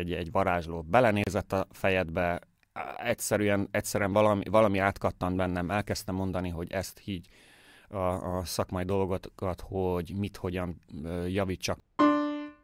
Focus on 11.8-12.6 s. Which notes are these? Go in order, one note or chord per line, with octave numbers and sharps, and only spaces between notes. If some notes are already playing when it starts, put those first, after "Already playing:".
D4 C6